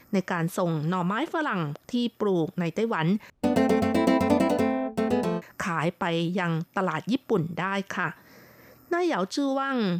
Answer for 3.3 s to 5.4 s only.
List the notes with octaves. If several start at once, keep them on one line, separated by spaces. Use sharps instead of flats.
B3 D4
A3 C4
A3 C4
A3 C4
C4 E4
C4 E4
A3 C4
B3 D4
C4 E4
B3 D4
A3 C4
A3 C4
G#3 B3
F3 A3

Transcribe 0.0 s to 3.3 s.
ในการส่งหน่อไม้ฝรั่งที่ปลูกในไต้หวัน